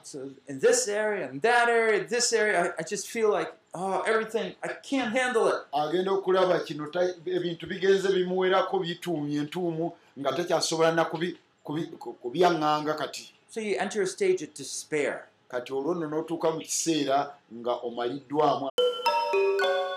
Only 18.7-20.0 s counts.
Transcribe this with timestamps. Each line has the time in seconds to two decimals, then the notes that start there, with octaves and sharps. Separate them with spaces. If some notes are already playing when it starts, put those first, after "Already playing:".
18.78 B4
19.05 D5 A#5 E6
19.33 G4
19.59 C#5 F#5 C#6 F#6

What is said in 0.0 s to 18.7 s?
So in this area, in that area, this area, I, I just feel like, oh, everything, I can't handle it. agenda okulaba kino ebintu bigenze bimuwerako bituumye entuumu nga takyasobola na kubyaŋŋanga kati. So you enter a stage of despair, kati olwo nno n'otuuka mu kiseera nga omaliddwamu